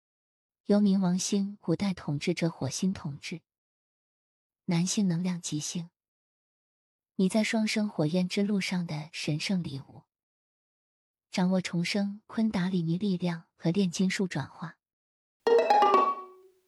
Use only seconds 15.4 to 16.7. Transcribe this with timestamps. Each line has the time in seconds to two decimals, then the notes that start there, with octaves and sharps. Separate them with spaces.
15.47 A#4
15.58 E5
15.70 G#5
15.82 G4
15.94 F#4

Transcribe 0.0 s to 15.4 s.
由冥王星古代统治者火星统治。男性能量极星。你在双生火焰之路上的神圣礼物，掌握重生昆达里尼力量和炼金术转化。